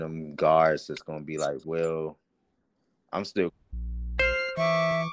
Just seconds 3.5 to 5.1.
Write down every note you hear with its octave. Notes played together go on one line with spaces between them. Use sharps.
A#1
C5 F6 C7
E3 E5 C#6 D6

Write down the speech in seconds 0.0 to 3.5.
of them guards that's gonna be like, "Well, I'm still